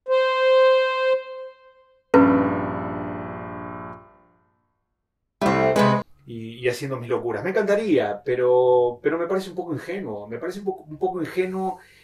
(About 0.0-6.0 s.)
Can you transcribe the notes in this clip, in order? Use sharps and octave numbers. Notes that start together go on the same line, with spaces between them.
C5
A#1 G2 C#4 B4 B5
C2 G3 A3 C4
C3 G#3 B3 B4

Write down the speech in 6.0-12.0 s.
y, y haciendo mis locuras. Me encantaría, pero, pero me parece un poco ingenuo. Me parece un poco, un poco ingenuo